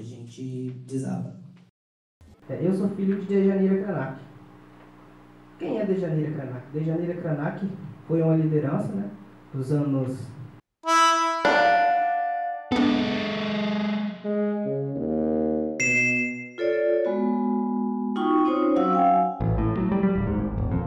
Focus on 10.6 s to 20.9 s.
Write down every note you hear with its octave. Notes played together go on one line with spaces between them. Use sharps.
E4
D4 F5 F#5
G#3 B3 D4 A4
G#3
C#3
D#2
B2 C7 E7
F4 A4 C#5 D5
G#3 B3 F#4
D#4 F4 F#4 G5 C#6
C4 C#4 D#4 F4 C5 C#5
F#3 C#4 F#4 F5 F#5 E6
F5 G5 G#5
A1
A2
F#3
G3
G3
D1
G#2
G#1
D#1
F2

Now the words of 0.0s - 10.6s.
gente desaba. É, eu sou filho de Dejaneira Krenak. Quem é Dejaneira Krenak? Dejaneira Krenak foi uma liderança né, dos, anos,